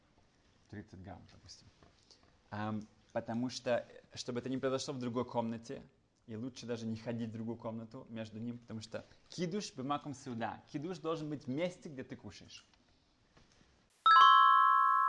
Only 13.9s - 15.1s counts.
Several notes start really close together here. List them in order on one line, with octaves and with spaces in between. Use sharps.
E6 G#6 C6 C#6